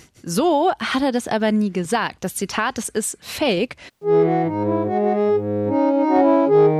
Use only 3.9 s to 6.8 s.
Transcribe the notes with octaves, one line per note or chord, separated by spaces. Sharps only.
E3 G#4
F#4
G#2 D#4
E4
G#3 F#4
F#4
G#4
G#2
C#4 D#4
D#4
C#4 F#4
E4
D#3 G#4